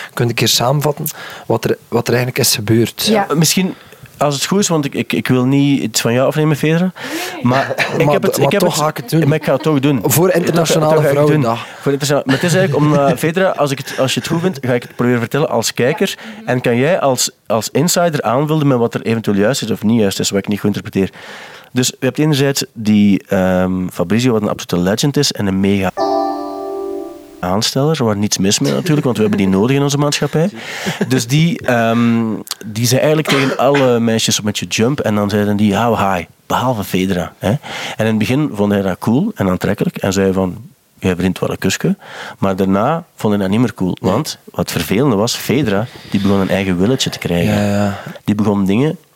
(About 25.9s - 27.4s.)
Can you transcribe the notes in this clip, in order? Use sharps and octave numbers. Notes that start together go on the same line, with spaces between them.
D4 E4 F4 G4 D5